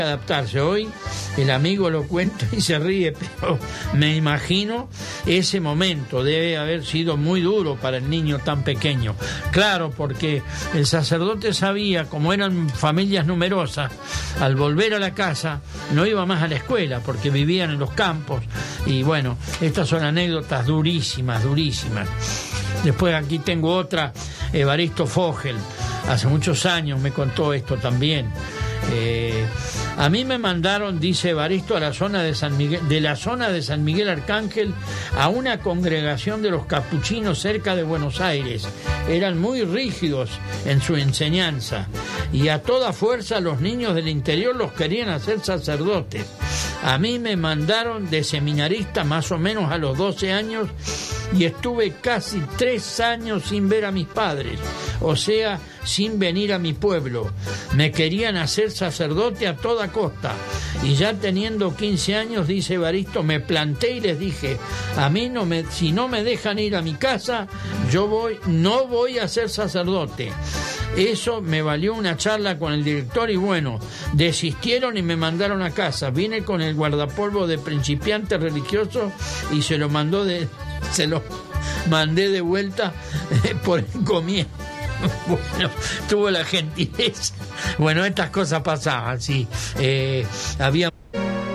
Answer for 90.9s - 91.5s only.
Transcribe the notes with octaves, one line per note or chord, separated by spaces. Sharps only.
A#2 G3 A#4 C#5